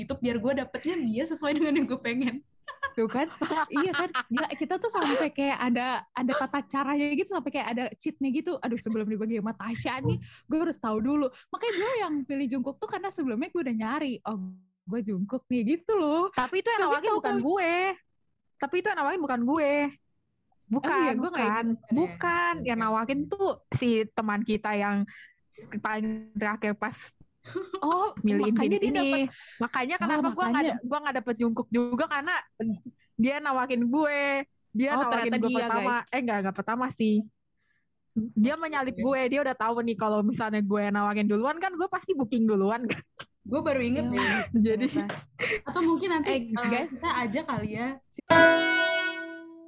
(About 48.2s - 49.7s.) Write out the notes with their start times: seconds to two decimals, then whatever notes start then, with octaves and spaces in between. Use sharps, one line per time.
48.30 E4 F#4 F#5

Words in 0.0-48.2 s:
Youtube biar gue dapetnya dia sesuai dengan yang gue pengen. Tuh kan? Iya kan? Gila, kita tuh sampai kayak ada ada tata caranya gitu sampai kayak ada cheatnya gitu. Aduh sebelum dibagi sama Tasya nih gue harus tahu dulu. Makanya gue yang pilih Jungkook tuh karena sebelumnya gue udah nyari oh gue Jungkook nih gitu loh Tapi itu yang nawarin bukan gue. Tapi itu yang nawarin bukan gue. Bukan, Oh iya, gue nggak bukan, ingat. bukan. Oke. Yang nawarin tuh si teman kita yang paling terakhir pas oh milihin makanya dia ini. dapat Makanya Oh, kenapa gua nggak makanya. gua nggak dapet jungkuk juga karena dia nawakin gue. Dia Oh, nawakin gue dia, pertama. guys. Eh enggak enggak pertama sih. Dia menyalip gue, dia udah tahu nih kalau misalnya gue nawakin duluan kan gue pasti booking duluan kan. Gue baru inget Iya. deh Jadi atau mungkin nanti Eh, eh, guys. kita aja kali ya si